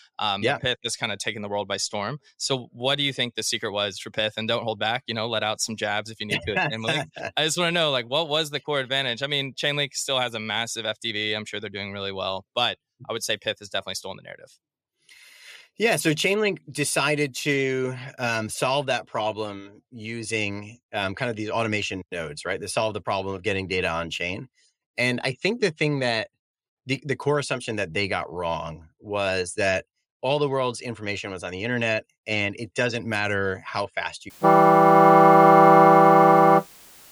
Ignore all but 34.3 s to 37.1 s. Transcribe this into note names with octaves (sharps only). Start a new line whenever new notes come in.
E3 G3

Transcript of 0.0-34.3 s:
Um, yeah. Pyth is kind of taking the world by storm. So, what do you think the secret was for Pyth? And don't hold back. You know, let out some jabs if you need to. Emily, I just want to know, like, what was the core advantage? I mean, Chainlink still has a massive FDV. I'm sure they're doing really well, but I would say Pyth has definitely stolen the narrative. Yeah, so Chainlink decided to um, solve that problem using um, kind of these automation nodes, right? To solve the problem of getting data on chain. And I think the thing that the, the core assumption that they got wrong was that all the world's information was on the internet and it doesn't matter how fast you